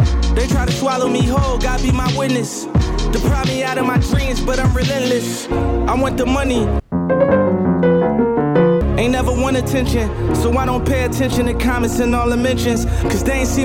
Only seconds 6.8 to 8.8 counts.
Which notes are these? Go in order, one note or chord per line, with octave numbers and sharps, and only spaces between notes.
F2
D3 C5
C#5
G1 C5
F#3
F2
F3 B4
D2
A#3
D3
F3 B4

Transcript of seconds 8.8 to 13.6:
ain't never want attention. So I don't pay attention to comments and all the mentions, cause they ain't see